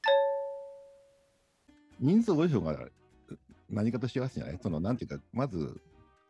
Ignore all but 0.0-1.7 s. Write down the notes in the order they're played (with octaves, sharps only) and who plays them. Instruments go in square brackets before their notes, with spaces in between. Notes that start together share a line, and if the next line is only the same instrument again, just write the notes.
[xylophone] C#5 A5 A6